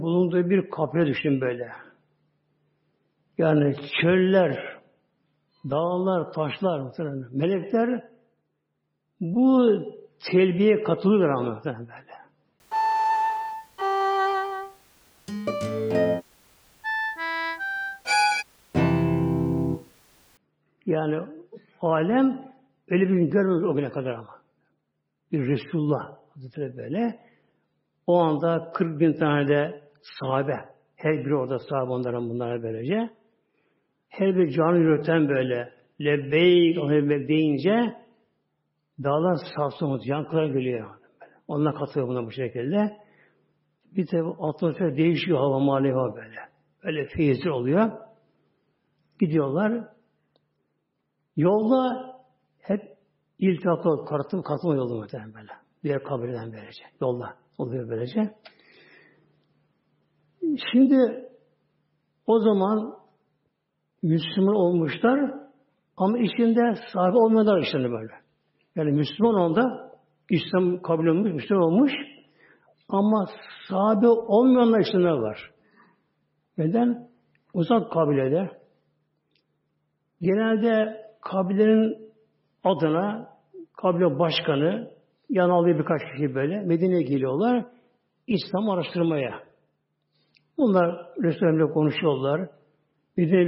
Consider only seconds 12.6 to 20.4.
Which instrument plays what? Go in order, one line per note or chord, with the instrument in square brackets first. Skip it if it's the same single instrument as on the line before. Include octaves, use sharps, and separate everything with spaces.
[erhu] A5
G4
[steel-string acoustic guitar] G#3
[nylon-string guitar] D5
[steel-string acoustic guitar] A2 A3 C#4
[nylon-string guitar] F2 D#5
[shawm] A5
E4
G5
[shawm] F#5 [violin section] G#5 D7
[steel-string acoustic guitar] F2 C3 E3 A5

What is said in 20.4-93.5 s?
Yani alem öyle bir gün görmüyor o güne kadar ama. Bir Resulullah Hazretleri böyle. O anda 40 bin tane de sahabe. Her biri orada sahabe onların bunlara böylece. Her bir canı yürüten böyle lebbeyk lebbeyk deyince dağlar sarsılmış, yankılar geliyor. Onlar katılıyor buna bu şekilde. Bir de atmosfer değişiyor hava mali var böyle. Öyle feyizli oluyor. Gidiyorlar. Yolda hep iltihapla katılma, katılma yolu muhtemelen böyle. Diğer kabirden böylece. Yolda oluyor böylece. Şimdi o zaman Müslüman olmuşlar ama içinde sahibi olmayanlar işte böyle. Yani Müslüman onda İslam kabul olmuş, Müslüman olmuş ama sahibi olmayanlar içinde var. Neden? Uzak kabilede genelde kabilenin adına kabile başkanı yan alıyor birkaç kişi böyle Medine'ye geliyorlar İslam araştırmaya. Bunlar Resulü'yle konuşuyorlar. Medine'ye